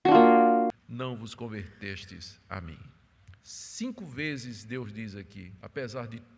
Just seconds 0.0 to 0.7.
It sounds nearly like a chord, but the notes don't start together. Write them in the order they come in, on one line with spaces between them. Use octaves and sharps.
F#4 D4 F4 A#3